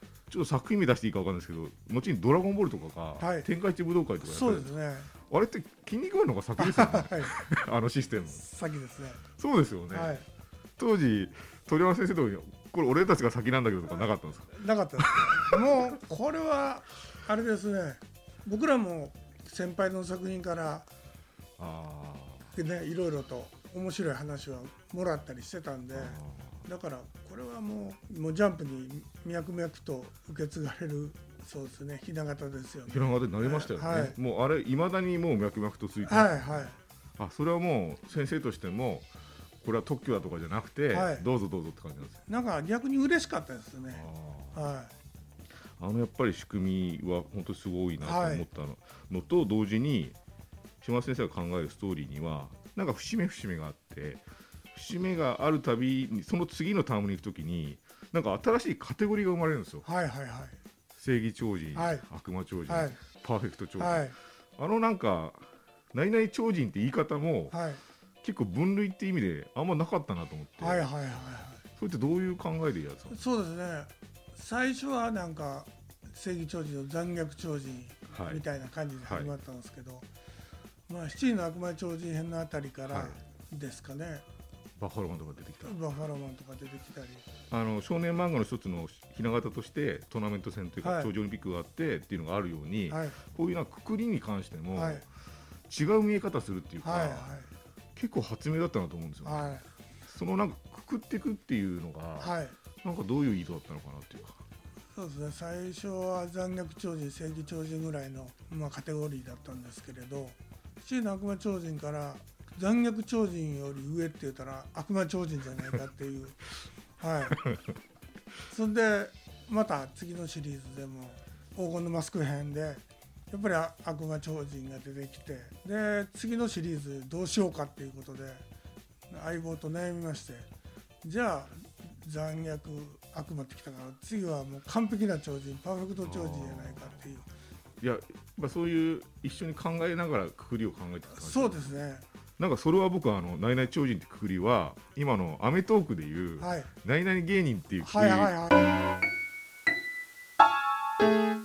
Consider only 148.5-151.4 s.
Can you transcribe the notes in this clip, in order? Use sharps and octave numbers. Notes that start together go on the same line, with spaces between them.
F#2 D4 C5 B5 F#6 D7
C#7
B6
G#5 A5 C#6 E6 F6 G#6
A3 G#4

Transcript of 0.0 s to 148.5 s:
ちょっと作品名出していいかわかんないですけど後に「ドラゴンボール」とかが、はい。天下一武道会とかそうですね。あれって「筋肉マン」の方が先ですよね？はい。あのシステム。先ですね。そうですよね、はい。当時鳥山先生とかにこれ俺たちが先なんだけどとかなかったんですか？なかったですもうこれはあれですね。僕らも先輩の作品からあねいろいろと面白い話はもらったりしてたんでーだからこれはもうもうジャンプに脈々と受け継がれるそうですねひな形ですよね。ひらがでなりましたよね、はい。もうあれいまだにもう脈々とついてる、はいはい。あそれはもう先生としてもこれは特許だとかじゃなくて、はい。どうぞどうぞって感じなんですよ。なんか逆に嬉しかったですね。あはーあのやっぱり仕組みは本当にすごいなと思ったの,、のと同時に島田先生が考えるストーリーにはなんか節目節目があって節目があるたびにその次のタームに行くときになんか新しいカテゴリーが生まれるんですよ。いはいはいはい。正義超人、はい。悪魔超人、はい。パーフェクト超人、はい。あのなんか何々超人って言い方もはい。結構分類って意味であんまなかったなと思って、はいはいはいはい。それってどういう考えでやつそうですね。最初はなんか正義超人の残虐超人はい。みたいな感じで始まったんですけど、まあ七人の悪魔超人編のあたりからはですかね、バッファローマンとか出てきた。バッファローマンとか出てきたり。あの少年漫画の一つのひな形としてトーナメント戦というか、はい。頂上オリンピックがあってっていうのがあるように、はい。こういうなくくりに関しても、はい。違う見え方するっていうか、はい結構発明だったなと思うんですよ、はいはい。そのなんかくくっていくっていうのが、はい。なんかどういう意図だったのかなっていうか。そうですね。最初は残虐超人正義超人ぐらいの、まあ、カテゴリーだったんですけれど七人の悪魔超人から残虐超人より上って言ったら悪魔超人じゃないかっていう。はい。そんでまた次のシリーズでも黄金のマスク編でやっぱりあ悪魔超人が出てきてで次のシリーズどうしようかっていうことで相棒と悩みましてじゃあ残虐悪魔ってきたから次はもう完璧な超人パーフェクト超人じゃないかっていう。いややっぱそういう一緒に考えながらくくりを考えていく感じ。そうですねなんかそれは僕はあの「ナイナイ超人」ってくくりは今の『アメトーーク』でいうはい「ナイナイ芸人」っていうくくり、